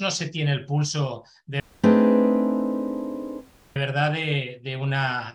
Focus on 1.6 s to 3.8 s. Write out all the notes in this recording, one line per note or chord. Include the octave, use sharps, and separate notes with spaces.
A3 C4 D4 D#4 G#4 B4